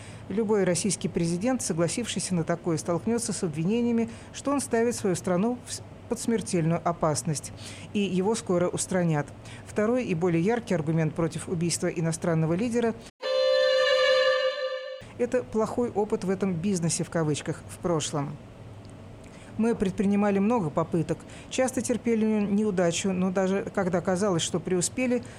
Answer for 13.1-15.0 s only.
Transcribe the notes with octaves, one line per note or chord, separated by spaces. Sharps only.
C5 D5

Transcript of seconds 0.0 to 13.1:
Любой российский президент, согласившийся на такое, столкнется с обвинениями, что он ставит свою страну под смертельную опасность, и его скоро устранят. Второй и более яркий аргумент против убийства иностранного лидера–